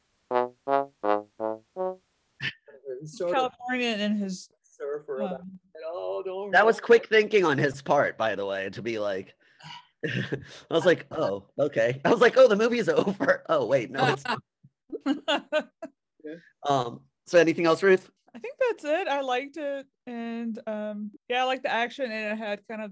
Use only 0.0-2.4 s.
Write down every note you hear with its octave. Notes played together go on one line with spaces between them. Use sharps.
B2
C#3
G#2
A2
F#3